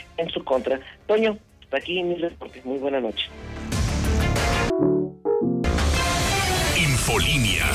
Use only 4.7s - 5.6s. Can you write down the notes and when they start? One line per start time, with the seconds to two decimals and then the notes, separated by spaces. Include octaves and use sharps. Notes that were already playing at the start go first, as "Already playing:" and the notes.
Already playing: E4 F#4
4.79 D2 D3 F#3
5.25 G#4 A#4
5.41 C3 F3 A#3